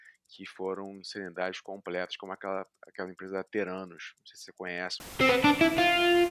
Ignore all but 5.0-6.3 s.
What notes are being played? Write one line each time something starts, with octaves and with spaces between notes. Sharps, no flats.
C4
B3
D4
E4
F4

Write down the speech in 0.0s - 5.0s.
que foram insanidades completas, como aquela, aquela empresa da Teranos, não sei se você conhece,